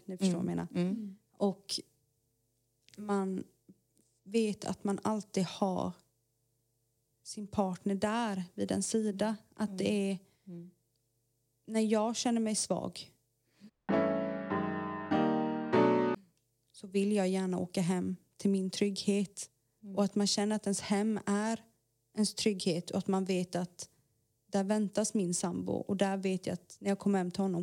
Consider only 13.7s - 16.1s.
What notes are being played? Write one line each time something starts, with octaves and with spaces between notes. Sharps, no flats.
G2 E3 A3 C#4 E4
F#2 D#3 G#3
D#3 G3 A#3 D#4
B2 F#3 A3 D4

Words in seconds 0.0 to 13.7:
ni förstår vad jag menar. Mm. Och man vet att man alltid har sin partner där vid en sida. Att det är när jag känner mig svag